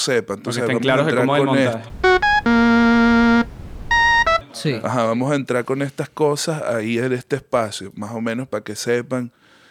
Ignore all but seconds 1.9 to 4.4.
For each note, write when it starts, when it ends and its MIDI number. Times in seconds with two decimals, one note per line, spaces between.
2.04 2.17 66
2.22 2.39 80
2.46 3.41 58
3.91 4.22 82
4.27 4.36 76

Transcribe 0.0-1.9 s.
sepan. Entonces, estén vamos a de entrar cómo con esto.